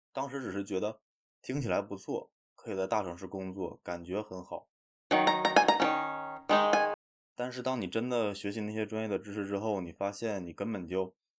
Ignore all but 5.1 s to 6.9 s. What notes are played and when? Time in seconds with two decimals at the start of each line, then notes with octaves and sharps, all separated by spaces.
5.11 D#3 F#3
5.27 A#5
5.45 A#5
5.56 G#5
5.68 A#5
5.80 D#3 F#3 C#4
6.49 D#3 G#3 D#4
6.73 G#5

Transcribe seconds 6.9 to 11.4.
但是当你真的学习那些专业的知识之后，你发现你根本就。